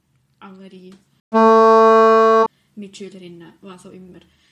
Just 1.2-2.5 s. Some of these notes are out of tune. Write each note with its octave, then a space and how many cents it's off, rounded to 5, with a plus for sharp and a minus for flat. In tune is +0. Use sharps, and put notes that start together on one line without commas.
A3 +25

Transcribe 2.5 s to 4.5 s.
Mitschülerinnen, was auch immer.